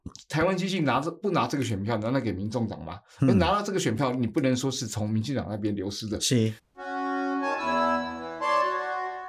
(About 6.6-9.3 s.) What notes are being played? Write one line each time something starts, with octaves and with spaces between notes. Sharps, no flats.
C#4 F#4
D#3 C#5 G#5 A5
E2 E4 E6
E3
C#5 D5 A5 C6
F#4